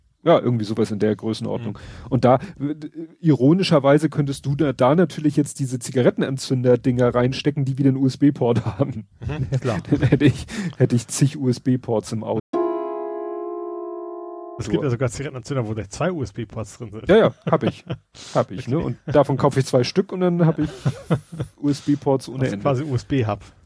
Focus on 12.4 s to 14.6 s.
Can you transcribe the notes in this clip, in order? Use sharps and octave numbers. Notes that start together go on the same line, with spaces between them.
E4 F4 G#4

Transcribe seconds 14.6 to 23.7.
Es gibt ja sogar Zigarettenanzünder, wo gleich zwei USB-Ports drin sind. ja, ja, hab ich. Hab ich, ne? Und davon kaufe ich zwei Stück und dann habe ich USB-Ports ohne Also Ende. quasi USB-Hub.